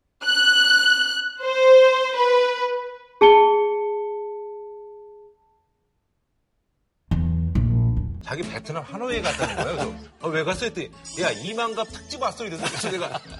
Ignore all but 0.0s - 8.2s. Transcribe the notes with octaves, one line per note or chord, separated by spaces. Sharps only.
F#6
C5
B4
G#4 A5 C#7 G7
E2
A#1
E2